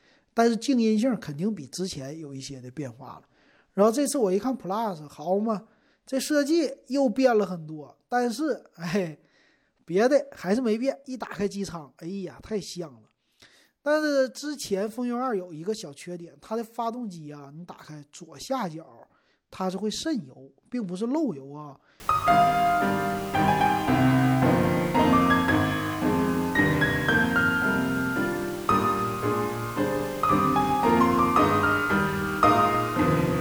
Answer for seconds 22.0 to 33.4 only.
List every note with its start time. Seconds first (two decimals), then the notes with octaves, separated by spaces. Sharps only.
22.09 D#6
22.27 G#1 G#2 G3 F5
22.80 G#2 D#3 G3 D4
23.34 G#1 G#2 G3 G5
23.48 G#5
23.61 G5
23.87 C2 C3 D#3
24.41 G1 G2 F3 A#3 D#4
24.94 F2 D#3 A#3 D#4 A#5
25.13 D6
25.30 G#6
25.48 G#1 G#2 D#3 G#6
26.02 F2 D#3 G#3
26.55 F1 D#2 D3 G3 D4 A#6
26.81 G#6
27.08 F2 D#3 A#3 G6
27.36 F6
27.62 F2 C3 G3 A#3
28.15 D#3 G3 D4 F4
28.68 A#2 G3 A#3 D4 D#6
29.22 A#2 G#3 D4 G#4
29.76 D3 G3 D4 G#4 C5
30.23 D#6
30.29 D#2 D3 G3 C4 D6
30.56 G#5
30.83 F2 D#3 A#3 F4 A#4 A#5
31.01 C6
31.19 D6
31.36 G2 D#3 G#3 D#4 D#6
31.63 F6
31.90 D#2 D#3 G3
32.43 A#2 G#3 D#4 A#4 F5 D#6
32.96 F1 D#2 D3 F3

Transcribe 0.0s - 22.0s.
但是静音性肯定比之前有一些的变化了。然后这次我一看 Plus，好嘛。这设计又变了很多，但是哎，别的还是没变。一打开机舱，哎呀，太香了。但是之前风云二有一个小缺点，它的发动机啊，你打开左下角，它是会渗油，并不是漏油啊，